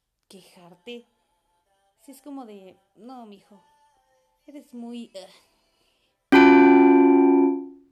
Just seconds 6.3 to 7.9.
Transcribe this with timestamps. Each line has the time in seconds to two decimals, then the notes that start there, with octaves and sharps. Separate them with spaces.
6.32 C#4 F4 F#4 A5 D7